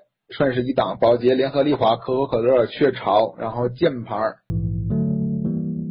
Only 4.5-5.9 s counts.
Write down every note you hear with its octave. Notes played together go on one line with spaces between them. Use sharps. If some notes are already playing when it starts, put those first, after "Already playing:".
Already playing: A#1 G#2 E3
D3 F#3 A3
E3 G3 A#3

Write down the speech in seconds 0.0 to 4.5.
算是一档，保洁、联合利华、可口可乐、雀巢，然后箭牌、